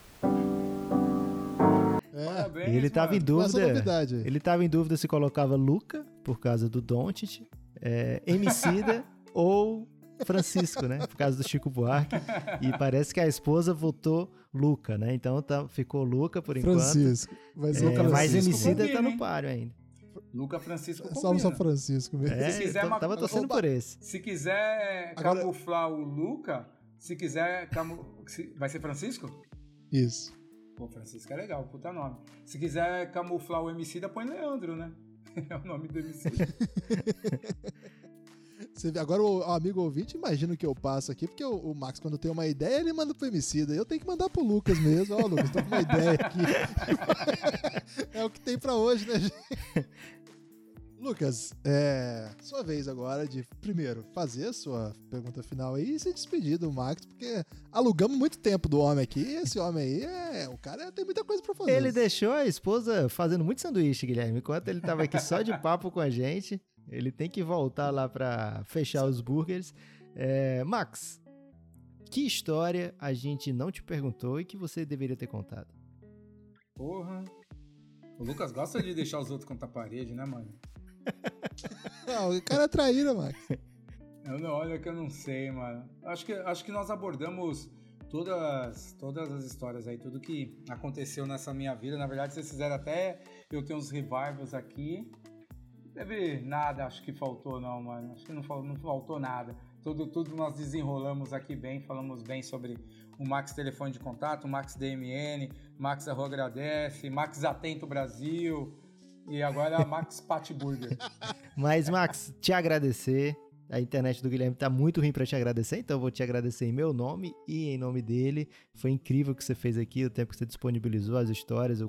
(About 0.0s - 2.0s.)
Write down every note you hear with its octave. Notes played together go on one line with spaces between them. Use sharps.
F2 D3 G3 B3
F2 D3 G3 B3
G#2 D#3 F#3 A3 C4